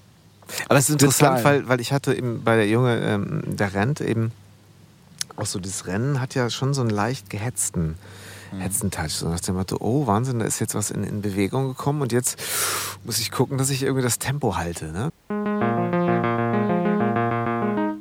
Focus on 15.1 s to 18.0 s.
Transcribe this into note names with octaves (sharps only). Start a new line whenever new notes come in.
G#3
G#3
A#2
F3
F3
A#2
A#2
A#2
G#3
F3
G#3
A#2
A#2
A#2
A#2
G#3
D#4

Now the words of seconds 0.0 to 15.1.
Aber es ist interessant, weil, weil ich hatte eben bei der Junge, ähm, der rennt eben, auch so dieses Rennen hat ja schon so einen leicht gehetzten Mhm. hetzten Touch. So nach dem Motto, oh Wahnsinn, da ist jetzt was in, in Bewegung gekommen und jetzt muss ich gucken, dass ich irgendwie das Tempo halte, ne?